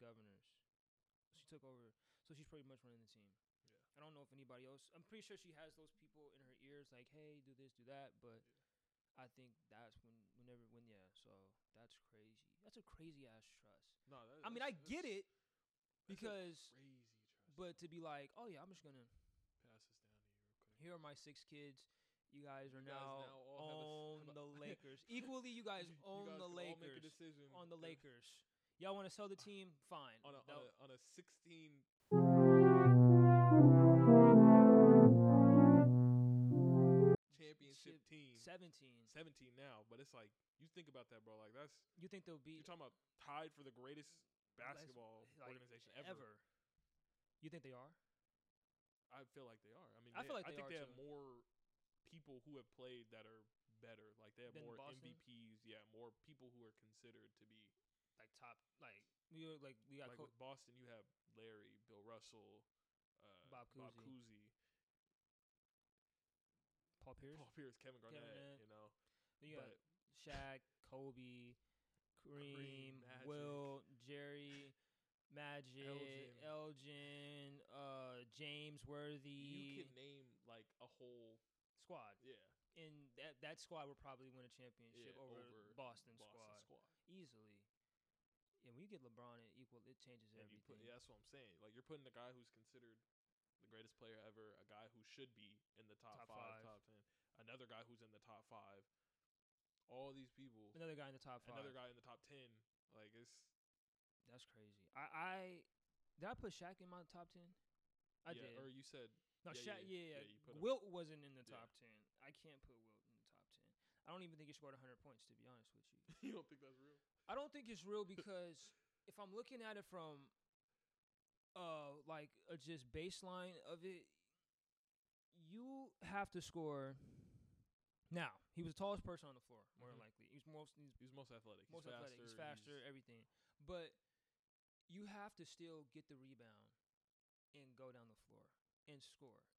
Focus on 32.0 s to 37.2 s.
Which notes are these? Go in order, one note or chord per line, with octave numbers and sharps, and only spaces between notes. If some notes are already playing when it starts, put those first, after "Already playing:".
C3 F3 G#4
G4
F#4
B2 G4
F4
D#4
C3 E3 D4
E4
A#3
C3 E3 A3
B3
A#2 F3 C4
C#4
D4
B2
C3 F3 D4
G4
G#4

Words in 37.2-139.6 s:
championship Ship- team. 17. 17 now, but it's like you think about that, bro. Like that's You think they'll be. you're talking about tied for the greatest basketball like, organization ever. ever? You think they are? I feel like they are. I mean, I they- feel like I think are they have more people who have played that are better. Like they have Than more Boston? MVPs. Yeah, more people who are considered to be Like top, like we were like we got like Co- with Boston. You have Larry, Bill Russell, uh, Bob Bob Cousy. Cousy, Paul Pierce. Paul Pierce, Kevin Garnett. Garnett. You know, Then you got but Shaq, Kobe, Kareem, Kareem, Will, Jerry, Magic, Elgin. Elgin, uh, James Worthy. you can name like a whole squad. yeah And that that squad would probably win a championship Yeah, over, over Boston, Boston squad squad. easily. And when you get LeBron at equal, it changes And everything. put, yeah, that's what I'm saying. Like you're putting a guy who's considered the greatest player ever, a guy who should be in the top, Top five, five. top ten, another guy who's in the top five. All these people, Another guy in the top five. another guy in the top ten. Like it's That's crazy. I, I did I put Shaq in my top ten? I yeah, did. Or you said No, Yeah, Shaq. yeah, Yeah, yeah. yeah, put him- Wilt wasn't in the top ten. I can't put Wilt in the top ten. I don't even think he scored 100 points to be honest with you. you don't think that's real? I don't think it's real because if I'm looking at it from uh like a just baseline of it, you have to score. Now he was the tallest person on the floor, more Mhm. than likely. He's most he's He's most athletic. He's most faster, athletic. He's faster, everything. But you have to still get the rebound and go down the floor and score.